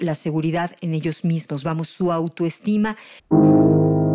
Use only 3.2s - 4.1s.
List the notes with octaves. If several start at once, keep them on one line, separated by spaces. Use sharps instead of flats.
G#2 D#3 G#3 C4 E4